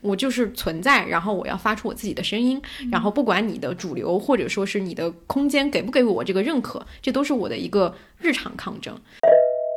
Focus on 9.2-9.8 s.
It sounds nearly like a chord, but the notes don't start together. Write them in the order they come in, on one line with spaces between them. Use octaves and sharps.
E5 D#5 B4